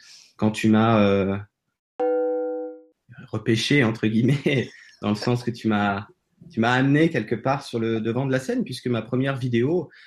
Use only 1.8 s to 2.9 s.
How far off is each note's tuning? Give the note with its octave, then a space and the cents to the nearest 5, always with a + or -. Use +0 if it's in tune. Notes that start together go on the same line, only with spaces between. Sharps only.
D#4 +0 B4 +0 G5 -40